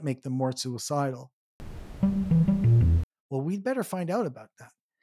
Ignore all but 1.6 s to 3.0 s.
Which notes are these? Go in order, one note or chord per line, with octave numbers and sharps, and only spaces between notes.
G3
E3
G3
A#2
E2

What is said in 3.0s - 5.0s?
well, we'd better find out about that.